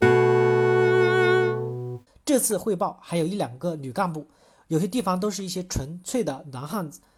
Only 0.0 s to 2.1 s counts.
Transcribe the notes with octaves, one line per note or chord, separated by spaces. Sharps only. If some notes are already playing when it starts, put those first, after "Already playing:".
B2 A3 F#4